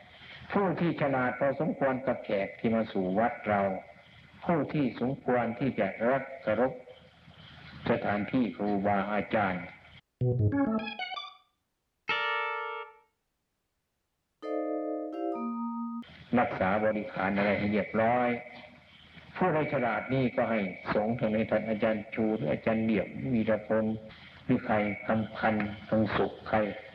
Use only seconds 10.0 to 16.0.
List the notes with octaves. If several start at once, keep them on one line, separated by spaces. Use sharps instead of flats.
B2
G#2
C#4
A3
G#5
F#5
D6
A4 A#4 D5
D#4 A4 C5 D5 D#5 F5
E4 G4 C5 D5 F5
A#3 A#5 D#6